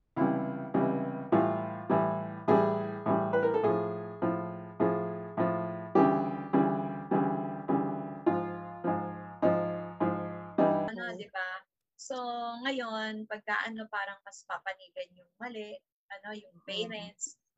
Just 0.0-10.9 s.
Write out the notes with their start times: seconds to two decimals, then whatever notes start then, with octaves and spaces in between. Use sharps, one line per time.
0.16 C#2 C3 E3 G3 E4
0.74 C#2 C3 E3 G3
1.32 A2 E3 G3 F4
1.90 A2 E3 G3
2.48 A2 E3 G3 G#4
3.06 A2 E3 G3
3.33 B4
3.43 A#4
3.54 A4
3.63 A2 F3 G#4
4.22 A2 F3
4.80 A2 F3 G#4
5.37 A2 F3
5.95 D2 C#3 E3 G3 G4
6.53 D2 C#3 E3 G3
7.11 D2 C#3 E3 G3
7.68 D2 C#3 E3 G3
8.26 G#2 F3 F4
8.84 G#2 F3
9.42 G#2 F3 D#4
10.00 G#2 F3
10.58 G2 E3 G3 D#4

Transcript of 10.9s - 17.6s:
Ano, 'di ba? So ngayon, pagka ano parang mas papanigan yung mali, ano, yung parents